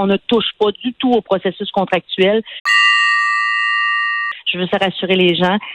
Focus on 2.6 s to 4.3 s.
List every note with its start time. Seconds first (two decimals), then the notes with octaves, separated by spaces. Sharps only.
2.65 D6 A#6 B6 F7